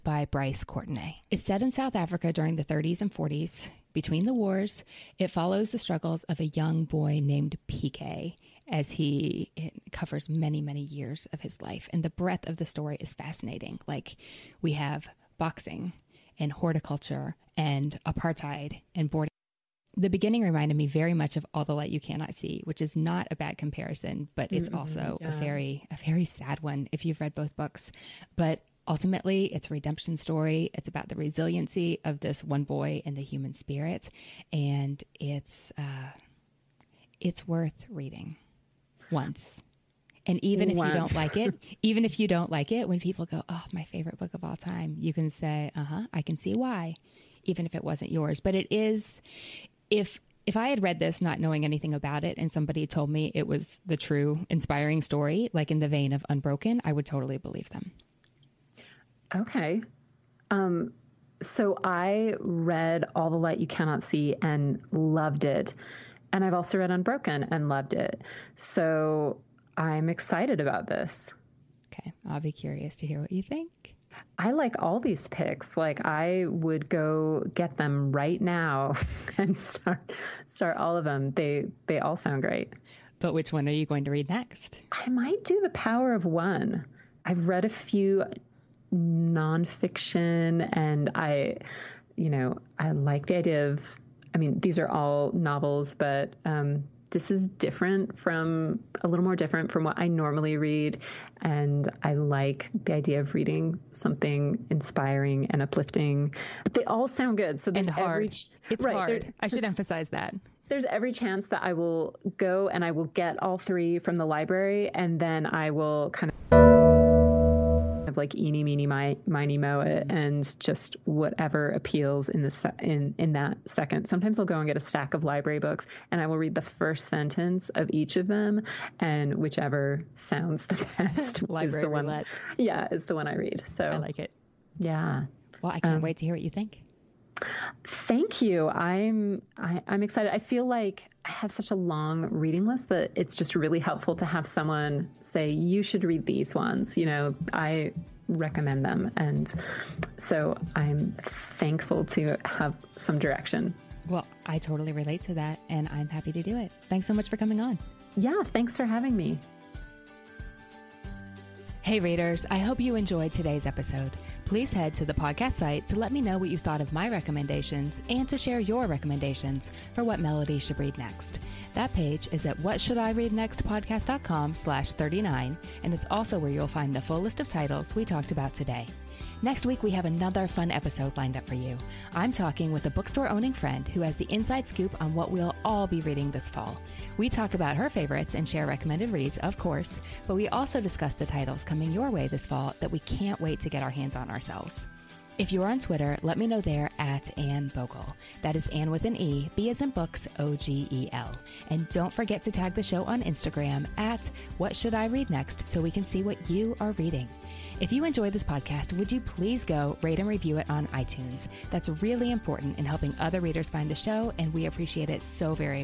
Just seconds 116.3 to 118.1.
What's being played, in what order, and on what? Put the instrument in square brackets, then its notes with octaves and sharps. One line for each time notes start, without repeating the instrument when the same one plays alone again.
[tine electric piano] D#2 B4 D5 E5